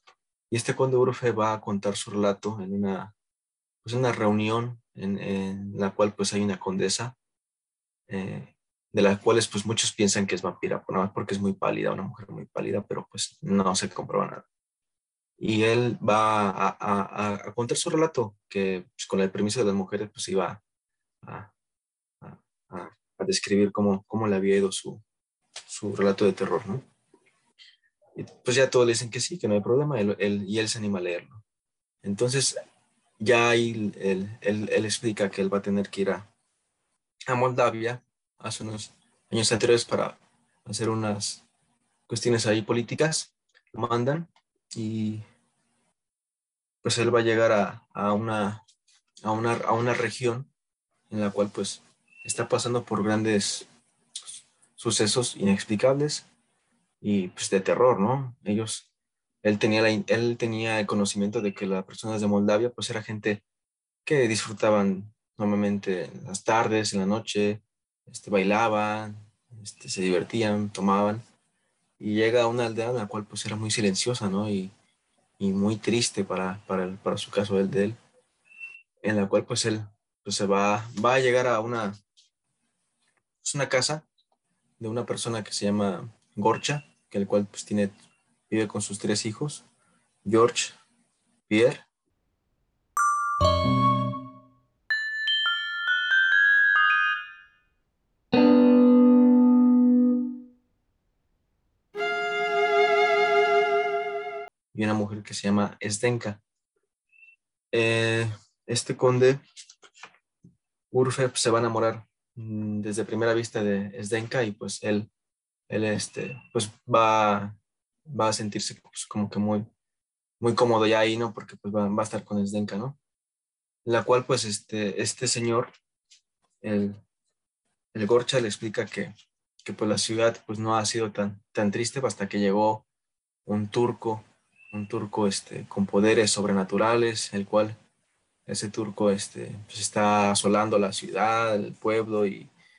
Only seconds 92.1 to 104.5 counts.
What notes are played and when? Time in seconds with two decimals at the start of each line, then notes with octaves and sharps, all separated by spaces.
92.97 D6 F6
93.41 F2 D5 D#5 C#6
93.63 B2 G3 C4
94.90 A6
95.28 G7
95.46 F6
95.88 F#6
96.11 G6
96.32 G#6
96.76 D#6
96.90 D#7
98.34 B3 D4
101.95 G#4 F5